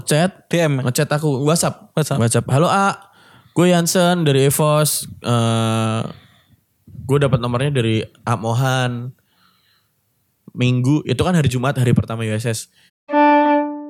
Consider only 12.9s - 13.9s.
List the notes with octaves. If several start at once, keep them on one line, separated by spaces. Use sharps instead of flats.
D4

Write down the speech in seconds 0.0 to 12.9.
Ngechat. DM. Ngechat aku WhatsApp. WhatsApp. Halo A. Gue Jansen dari EVOS. Eh gue dapat nomornya dari A Mohan. Minggu itu kan hari Jumat hari pertama USS.